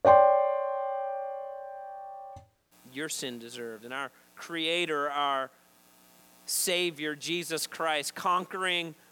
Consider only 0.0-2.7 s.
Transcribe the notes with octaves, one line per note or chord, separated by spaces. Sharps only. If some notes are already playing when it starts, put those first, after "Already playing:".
C#5 D5 G5 C6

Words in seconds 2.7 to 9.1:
your sin deserved, and our Creator, our Savior, Jesus Christ, conquering